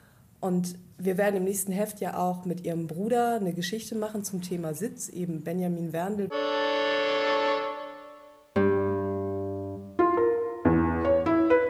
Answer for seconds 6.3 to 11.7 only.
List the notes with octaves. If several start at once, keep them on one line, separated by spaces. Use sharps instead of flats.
D4 A4 C#5
G2
F4
A#4
E2
C#5
E4
B4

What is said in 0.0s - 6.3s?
Und wir werden im nächsten Heft ja auch mit ihrem Bruder eine Geschichte machen zum Thema Sitz, eben Benjamin Werndl.